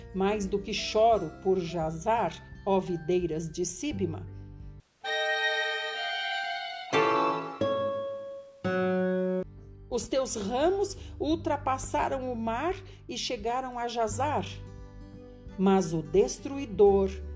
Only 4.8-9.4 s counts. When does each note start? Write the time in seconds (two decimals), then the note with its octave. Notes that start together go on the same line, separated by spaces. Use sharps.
5.04 A4 D#5 G5 A#6
5.95 F5 F#5
6.93 E3 C#4 F4 G4 A4 E6
7.61 C#5
8.64 F#3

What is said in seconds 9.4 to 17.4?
os teus ramos ultrapassaram o mar e chegaram a Jazar. Mas o destruidor